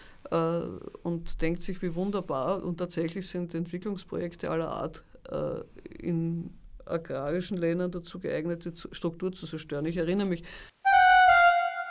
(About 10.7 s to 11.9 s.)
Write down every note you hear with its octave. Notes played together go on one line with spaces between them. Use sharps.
G5
F#5
F5